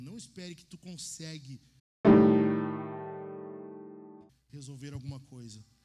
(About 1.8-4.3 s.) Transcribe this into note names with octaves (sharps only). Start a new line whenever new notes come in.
A2 D#3 G3 A3